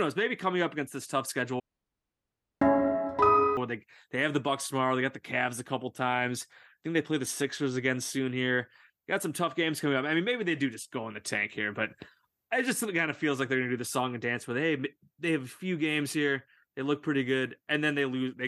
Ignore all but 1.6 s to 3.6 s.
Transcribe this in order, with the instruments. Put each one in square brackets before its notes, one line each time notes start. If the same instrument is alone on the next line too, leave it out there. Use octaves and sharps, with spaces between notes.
[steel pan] C#4 [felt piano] E5
[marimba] G#4 [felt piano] B5 D#6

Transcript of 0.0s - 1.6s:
knows? Maybe coming up against this tough schedule